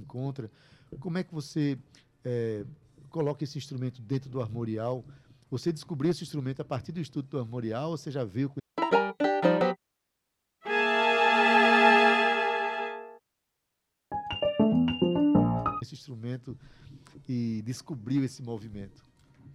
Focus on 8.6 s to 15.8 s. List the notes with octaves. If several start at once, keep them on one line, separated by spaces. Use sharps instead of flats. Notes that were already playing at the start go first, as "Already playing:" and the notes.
E4 A#5
G3 A#4 G#5 A#5
D4 G4
F3 G3 D#4 C5 D5
F#3 B3 G4 C5
A#3 G#4 E5 G#5 A5
G#5
F7
D5
A3
E2
F7
F3
D4
A#1
D#6